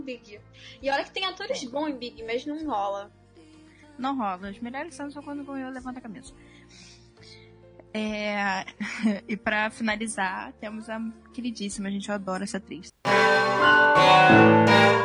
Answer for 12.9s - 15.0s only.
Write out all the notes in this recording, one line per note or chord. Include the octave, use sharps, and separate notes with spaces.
B2 G3 A3
D4 C6 F6 F#6
D#3 F#3 C4 C#6
A2 E3
G3 A#3 A#4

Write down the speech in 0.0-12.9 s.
Big. E olha que tem atores bons em Big, mas não rola. Não rola. Os melhores são só quando o Gon Yo levanta a cabeça. É... e para finalizar, temos a queridíssima, a gente adora essa atriz